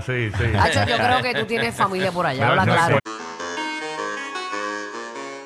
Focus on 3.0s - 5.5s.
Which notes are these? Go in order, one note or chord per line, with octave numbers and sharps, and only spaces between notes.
A2
E2
F2
D#4
D#3
G#2
C#4
F#4
G#2
A#2
C#3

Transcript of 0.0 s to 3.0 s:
Sí, sí. Hacho, yo creo que tú tienes familia por allá, habla no claro.